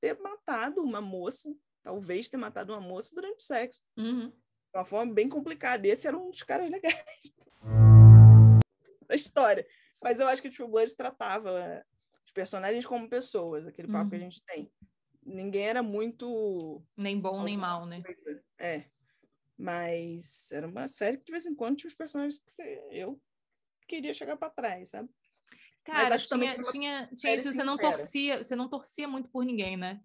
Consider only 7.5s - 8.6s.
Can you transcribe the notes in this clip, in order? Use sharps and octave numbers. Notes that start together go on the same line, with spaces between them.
A1 A2